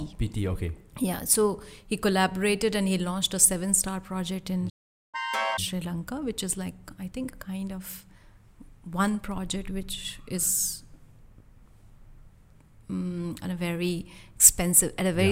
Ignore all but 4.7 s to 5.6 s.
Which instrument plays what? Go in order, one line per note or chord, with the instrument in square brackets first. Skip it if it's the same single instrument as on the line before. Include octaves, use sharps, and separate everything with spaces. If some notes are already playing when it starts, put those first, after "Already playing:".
[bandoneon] A#5 C6 G6
[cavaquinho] C#5 E5 G5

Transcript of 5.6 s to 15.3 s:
Sri Lanka, which is like, I think, kind of one project which is um, on a very expensive, at a very Yeah.